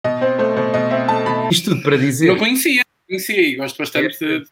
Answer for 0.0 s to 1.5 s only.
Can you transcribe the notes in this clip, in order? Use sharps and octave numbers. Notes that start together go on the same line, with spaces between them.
B2 D#5
C4 C5
A3 C5
B2 C5
B2 D#5
C4 E5
A3 A5
B2 B5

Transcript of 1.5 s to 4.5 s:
Isto tudo para dizer. Não conhecia, conhecia e gosto bastante esta, de.